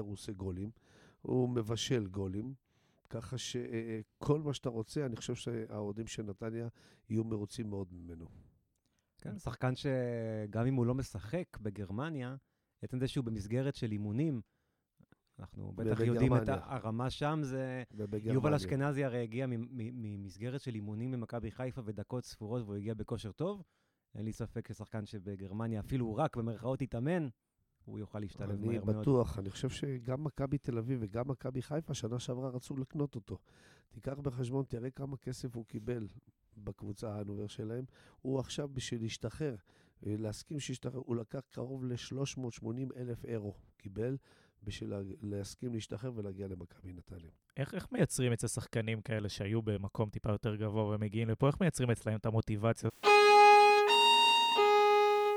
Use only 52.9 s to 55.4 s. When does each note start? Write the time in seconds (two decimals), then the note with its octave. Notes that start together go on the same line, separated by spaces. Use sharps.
53.03 G#4 G#5
53.88 A#5
54.56 G#4